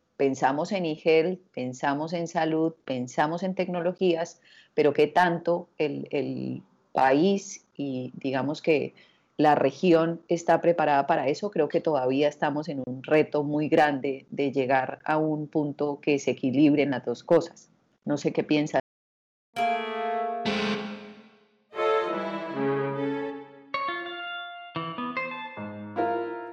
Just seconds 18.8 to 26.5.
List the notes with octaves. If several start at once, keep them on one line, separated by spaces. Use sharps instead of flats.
A3 A#3 G#4
G#3 A3 C4
F4 A4 C#5 D#5
E3 G3 E4
C#3 A3
C#4 A4
C#5
F4
F5
E3
B3
C5
A5
G#2
E4 F4 A#4